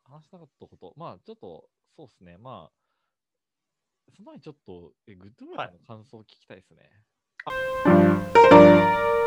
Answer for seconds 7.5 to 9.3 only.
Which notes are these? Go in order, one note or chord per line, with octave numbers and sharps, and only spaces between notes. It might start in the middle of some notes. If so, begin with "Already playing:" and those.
Already playing: C5
G2 F3 D4
A#4
C5
G2 F3 D4 A#4 D5